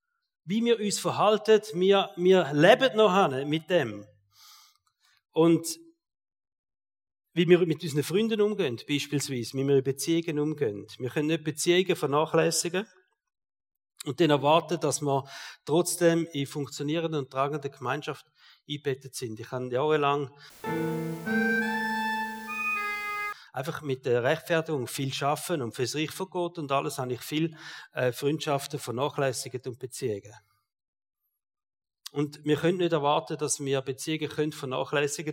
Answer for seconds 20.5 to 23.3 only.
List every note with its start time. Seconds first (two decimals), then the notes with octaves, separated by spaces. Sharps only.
20.64 E3 A#3 A4
21.27 A3 A#3 G5
21.62 A5
22.48 D#6
22.76 G#4